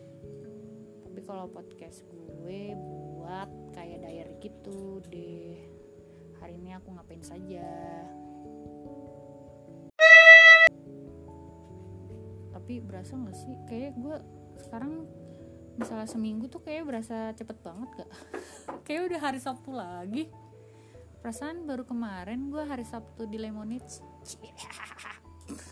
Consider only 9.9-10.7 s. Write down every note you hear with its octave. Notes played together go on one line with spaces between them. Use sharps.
E5